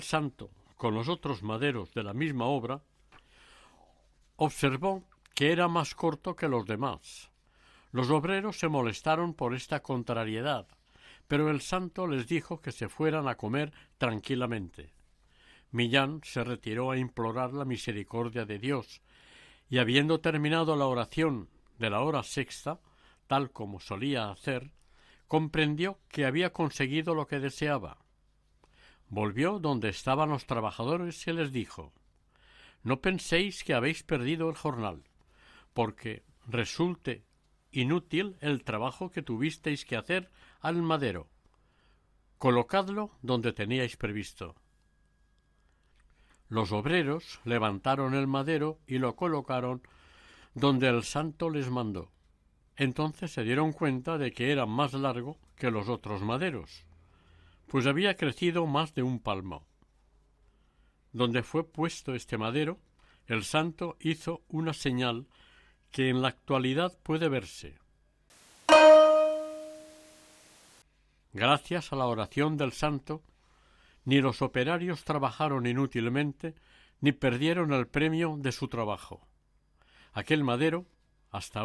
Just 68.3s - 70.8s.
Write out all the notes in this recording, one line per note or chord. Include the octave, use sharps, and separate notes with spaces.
D#4 D#5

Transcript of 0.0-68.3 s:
santo con los otros maderos de la misma obra, observó que era más corto que los demás. Los obreros se molestaron por esta contrariedad, pero el santo les dijo que se fueran a comer tranquilamente. Millán se retiró a implorar la misericordia de Dios, y habiendo terminado la oración de la hora sexta, tal como solía hacer, comprendió que había conseguido lo que deseaba. Volvió donde estaban los trabajadores y les dijo No penséis que habéis perdido el jornal, porque resulte inútil el trabajo que tuvisteis que hacer al madero. Colocadlo donde teníais previsto. Los obreros levantaron el madero y lo colocaron donde el santo les mandó. Entonces se dieron cuenta de que era más largo que los otros maderos, pues había crecido más de un palmo. Donde fue puesto este madero, el santo hizo una señal que en la actualidad puede verse.